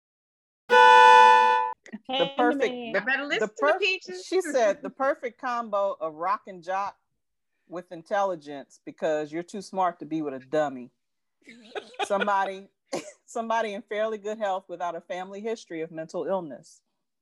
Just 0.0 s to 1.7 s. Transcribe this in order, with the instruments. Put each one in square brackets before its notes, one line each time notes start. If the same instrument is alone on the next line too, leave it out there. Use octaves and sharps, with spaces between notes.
[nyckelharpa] B4 A5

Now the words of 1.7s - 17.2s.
The perfect, I the, better listen the to the peaches. She said the perfect combo of rock and jock with intelligence because you're too smart to be with a dummy. Somebody, somebody in fairly good health without a family history of mental illness.